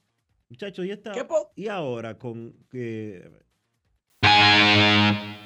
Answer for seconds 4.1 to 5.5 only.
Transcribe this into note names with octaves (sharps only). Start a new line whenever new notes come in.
G#2 G#5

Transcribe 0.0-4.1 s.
Muchachos, y, esta, y ahora con que...